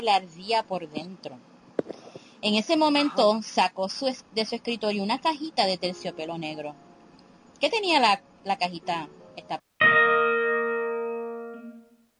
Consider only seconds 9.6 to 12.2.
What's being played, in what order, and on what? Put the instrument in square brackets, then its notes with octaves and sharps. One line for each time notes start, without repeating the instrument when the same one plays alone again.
[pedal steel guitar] A#3 D#5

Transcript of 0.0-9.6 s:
le ardía por dentro. En ese momento sacó de su escritorio una cajita de terciopelo negro. ¿Qué tenía la, la cajita? Está